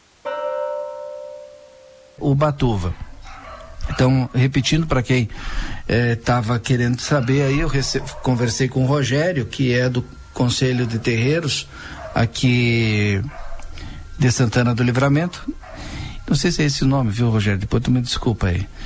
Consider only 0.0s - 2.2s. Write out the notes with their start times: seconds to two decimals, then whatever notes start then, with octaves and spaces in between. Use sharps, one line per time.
0.25 C5 D5 A#5 E6 F#6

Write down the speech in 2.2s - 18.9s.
o Batuva. Então, repetindo para quem estava eh, querendo saber aí, eu conversei com o Rogério, que é do Conselho de Terreiros aqui de Santana do Livramento. Não sei se é esse o nome, viu, Rogério? Depois tu me desculpa aí.